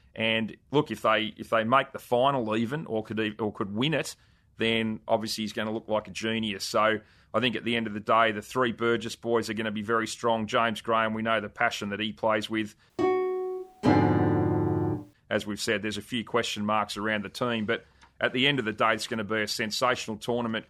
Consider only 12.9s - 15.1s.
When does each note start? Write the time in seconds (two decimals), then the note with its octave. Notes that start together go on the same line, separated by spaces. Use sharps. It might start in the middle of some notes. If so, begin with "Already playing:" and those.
12.99 F#4
13.83 F2 G#2 B2 D3 D4 G#5